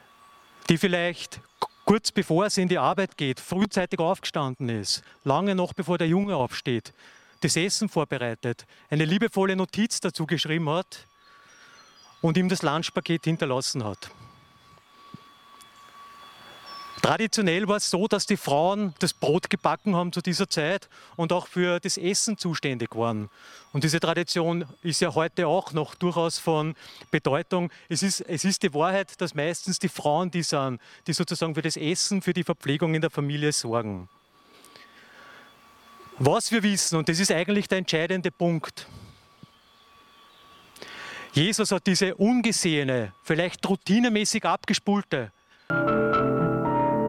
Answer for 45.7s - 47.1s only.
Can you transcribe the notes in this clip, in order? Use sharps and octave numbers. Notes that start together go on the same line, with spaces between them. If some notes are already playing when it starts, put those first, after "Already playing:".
Already playing: C3 E3 D4 F6
A3 E6
C3 E6
E3
D4 A#5
A3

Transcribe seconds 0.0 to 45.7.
die vielleicht kurz bevor sie in die Arbeit geht, frühzeitig aufgestanden ist, lange noch bevor der Junge aufsteht, das Essen vorbereitet, eine liebevolle Notiz dazu geschrieben hat und ihm das Lunchpaket hinterlassen hat. Traditionell war es so, dass die Frauen das Brot gebacken haben zu dieser Zeit und auch für das Essen zuständig waren. Und diese Tradition ist ja heute auch noch durchaus von Bedeutung. Es ist, es ist die Wahrheit, dass meistens die Frauen die sind, die sozusagen für das Essen, für die Verpflegung in der Familie sorgen. Was wir wissen, und das ist eigentlich der entscheidende Punkt, Jesus hat diese ungesehene, vielleicht routinemäßig abgespulte,